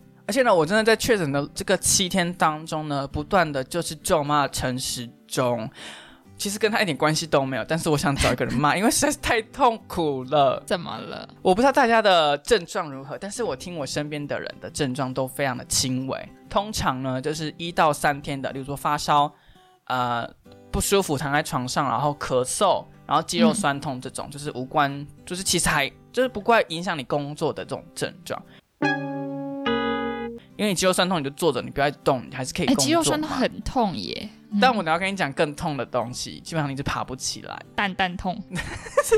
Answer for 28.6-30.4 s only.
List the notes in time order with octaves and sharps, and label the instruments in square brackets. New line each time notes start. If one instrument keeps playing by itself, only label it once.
[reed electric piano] D3 [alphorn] C#4 [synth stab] D4 G4 G#5
[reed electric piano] C2 A#3 A#4 [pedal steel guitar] G#4 B4